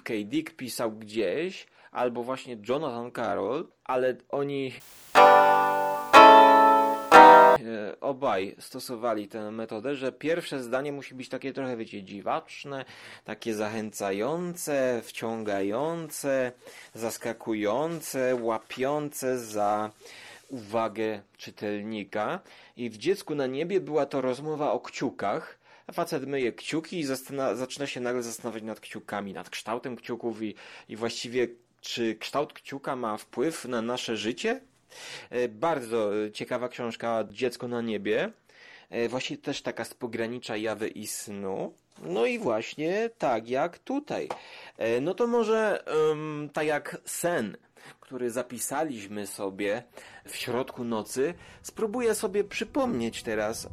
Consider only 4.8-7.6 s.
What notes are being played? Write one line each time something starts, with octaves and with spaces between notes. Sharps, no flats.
D3 G3 B3 D4
G#3 C#4 E4 A4
E3 G3 B3 D#4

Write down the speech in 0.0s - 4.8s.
K. Dick pisał gdzieś, albo właśnie Jonathan Carroll, ale oni